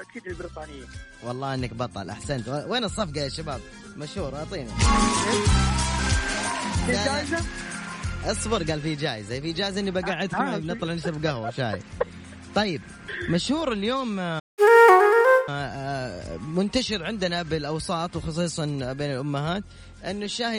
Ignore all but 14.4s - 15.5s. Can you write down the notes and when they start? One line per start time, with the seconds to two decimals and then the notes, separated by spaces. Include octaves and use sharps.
14.59 G#4
14.67 A#4
14.89 F#4
15.00 G#4
15.12 A#4
15.25 C5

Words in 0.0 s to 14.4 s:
أكيد البريطانيين. والله إنك بطل. أحسنت. وين الصفقة يا شباب؟ مشهور أعطيني. جائزة؟ اصبر قال في جائزة. في جائزة إني بقعدكم آه، نطلع نشرب قهوة شاي. طيب مشهور اليوم آه،